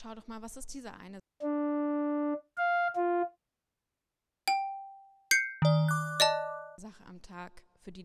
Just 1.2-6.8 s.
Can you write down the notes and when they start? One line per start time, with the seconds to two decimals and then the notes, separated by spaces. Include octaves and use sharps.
1.42 D4
2.58 F5
2.96 F4
4.48 G5
5.31 G6 C7 C#7
5.62 D#3 D5
5.88 D6 F#6
6.20 D5 D#5 A5